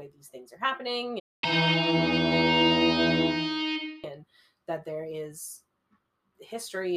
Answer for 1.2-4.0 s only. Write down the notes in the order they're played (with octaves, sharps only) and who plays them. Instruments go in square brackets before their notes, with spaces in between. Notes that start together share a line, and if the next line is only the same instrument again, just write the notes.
[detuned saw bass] E3 [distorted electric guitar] D#4 A#5
[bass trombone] E2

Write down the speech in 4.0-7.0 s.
and that there is history